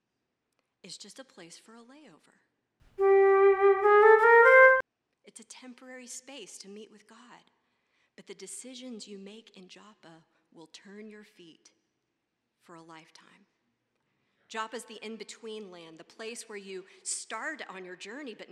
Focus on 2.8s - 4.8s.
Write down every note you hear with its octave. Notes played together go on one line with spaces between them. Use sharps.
G4
G#4
A4
A4
A#4
C5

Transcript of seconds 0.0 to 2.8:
it's just a place for a layover.